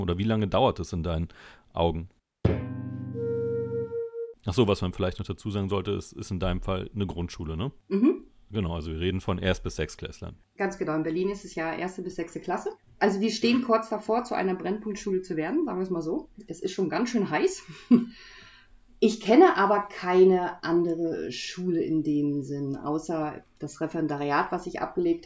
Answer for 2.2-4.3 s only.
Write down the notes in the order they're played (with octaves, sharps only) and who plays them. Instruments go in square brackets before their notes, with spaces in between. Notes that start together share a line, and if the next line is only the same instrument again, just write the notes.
[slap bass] G2 B2 C4
[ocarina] A#4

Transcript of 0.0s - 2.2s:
Oder wie lange dauert es in deinen Augen.